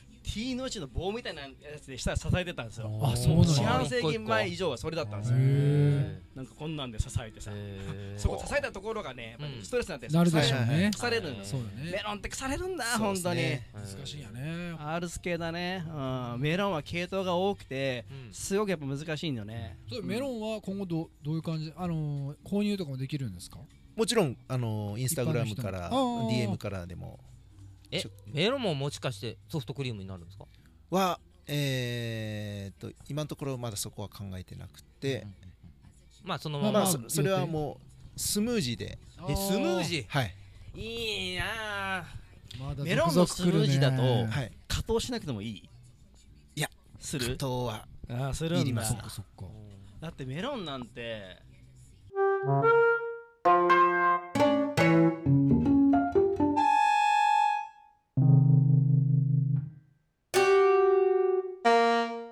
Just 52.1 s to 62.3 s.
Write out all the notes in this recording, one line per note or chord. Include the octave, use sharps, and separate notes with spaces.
G4
C#3
A#4
F3
C5
C#4 D4
E3 C#5
C#3
D#2
C#4
F5
G4
D4
G#5 A5
C3 D#3
F#4 G4
A#3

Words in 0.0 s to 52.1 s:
T の字の棒みたいなや つで下支えてたんですよ。あそう四半世紀前以上はそれだったんですよ。へなんかこんなんで支えてさ。そこ支えたところがねストレスになってなるでしょうね。腐れるんだ。ね。メロンって腐れるんだ本当に。難しいんやね R ス系だね、うん、メロンは系統が多くてうん。すごくやっぱ難しいんだよね。それメロンは今後どうどういう感じ？あのー購入とかもできるんですか？もちろんあのインスタグラムから DM からでも えメロンももしかしてソフトクリームになるんですか？はえー、と今のところまだそこは考えてなくて、まあそのまあまま、そそれはもうスムージーで。えスムージはい。ーいいなあ。まだメロンのスムージーだと加糖しなくてもいい？いやする？加糖はああするんだ。いりますそっかそっか。だってメロンなんて